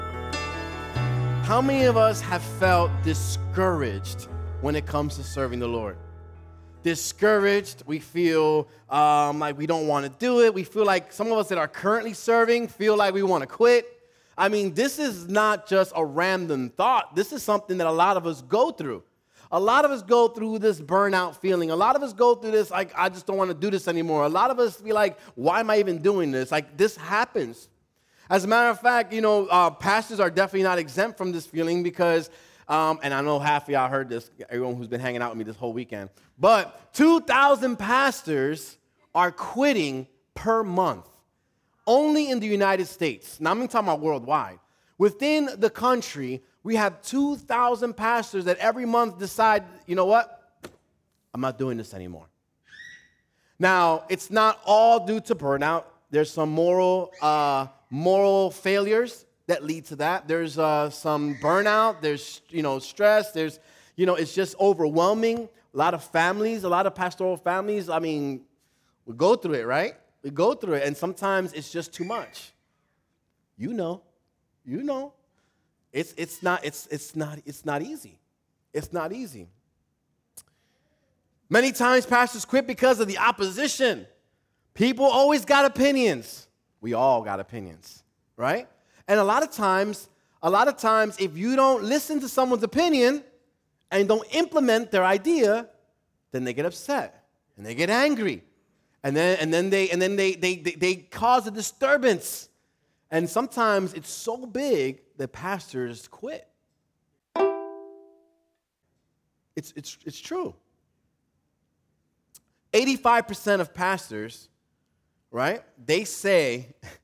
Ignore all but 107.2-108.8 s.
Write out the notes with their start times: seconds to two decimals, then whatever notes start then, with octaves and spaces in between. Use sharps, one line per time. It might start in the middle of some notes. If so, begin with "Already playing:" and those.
107.36 E4 G4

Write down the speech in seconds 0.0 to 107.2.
How many of us have felt discouraged when it comes to serving the Lord? Discouraged, we feel um, like we don't want to do it. We feel like some of us that are currently serving feel like we want to quit. I mean, this is not just a random thought. This is something that a lot of us go through. A lot of us go through this burnout feeling. A lot of us go through this, like, I just don't want to do this anymore. A lot of us be like, why am I even doing this? Like, this happens. As a matter of fact, you know, uh, pastors are definitely not exempt from this feeling because, um, and I know half of y'all heard this, everyone who's been hanging out with me this whole weekend, but 2,000 pastors are quitting per month, only in the United States. Now, I'm talking about worldwide. Within the country, we have 2,000 pastors that every month decide, you know what? I'm not doing this anymore. Now, it's not all due to burnout. There's some moral, uh, moral failures that lead to that. There's uh, some burnout. There's, you know, stress. There's, you know, it's just overwhelming. A lot of families, a lot of pastoral families, I mean, we go through it, right? We go through it, and sometimes it's just too much. You know, you know. It's, it's, not, it's, it's, not, it's not easy. It's not easy. Many times pastors quit because of the opposition. People always got opinions. We all got opinions, right? And a lot of times, a lot of times, if you don't listen to someone's opinion and don't implement their idea, then they get upset and they get angry. And then, and then, they, and then they, they, they, they cause a disturbance. And sometimes it's so big that pastors quit.